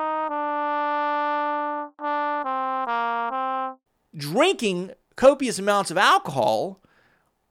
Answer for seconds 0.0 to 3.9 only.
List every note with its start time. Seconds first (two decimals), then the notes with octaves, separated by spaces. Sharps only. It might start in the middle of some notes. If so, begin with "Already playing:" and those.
Already playing: D#4
0.30 D4
2.01 D4
2.45 C4
2.87 A#3
3.31 C4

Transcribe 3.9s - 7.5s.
drinking copious amounts of alcohol,